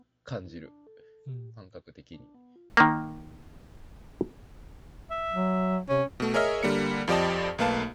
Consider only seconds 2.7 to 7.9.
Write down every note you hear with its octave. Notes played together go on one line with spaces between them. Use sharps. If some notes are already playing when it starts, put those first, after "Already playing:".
D#3 A#3
E5
F#3
C3 C#4
B2 A3
G#4 A#4 C#5 D#5 E5 F6
D3 G3 A#3 C#7
F2 F3 G4 D5 D#5 A5
B1 A3 A#3 B4 F5 A5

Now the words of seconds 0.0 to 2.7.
感じる、うん。感覚的に。